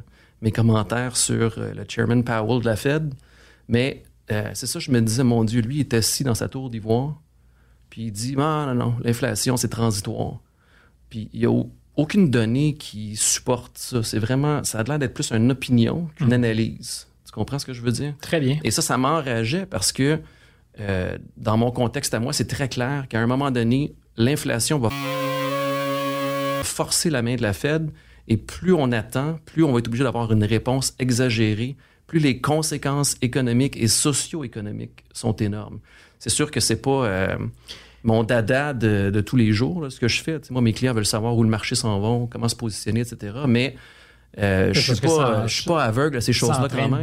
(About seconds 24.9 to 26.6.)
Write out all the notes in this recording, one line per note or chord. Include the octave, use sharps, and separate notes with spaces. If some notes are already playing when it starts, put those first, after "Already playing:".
Already playing: C#3
C5
C#5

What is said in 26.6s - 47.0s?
forcer la main de la Fed et plus on attend, plus on va être obligé d'avoir une réponse exagérée, plus les conséquences économiques et socio-économiques sont énormes. C'est sûr que c'est pas euh, mon dada de, de tous les jours, là, ce que je fais. Moi, mes clients veulent savoir où le marché s'en va, comment se positionner, etc. Mais euh, je suis ça- je suis pas aveugle à ces choses-là quand même.